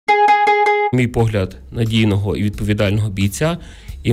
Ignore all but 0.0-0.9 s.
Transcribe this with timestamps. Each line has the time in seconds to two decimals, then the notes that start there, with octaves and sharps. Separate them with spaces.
0.08 G#4
0.28 G#4
0.47 G#4
0.66 G#4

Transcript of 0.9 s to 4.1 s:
мій погляд, надійного і відповідального бійця, І